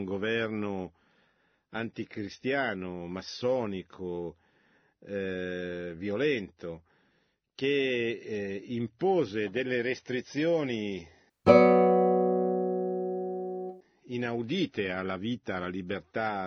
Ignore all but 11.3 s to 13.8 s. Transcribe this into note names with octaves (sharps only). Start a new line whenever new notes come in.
F#3 B3 D5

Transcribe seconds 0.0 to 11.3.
governo anticristiano, massonico, eh, violento, che eh, impose delle restrizioni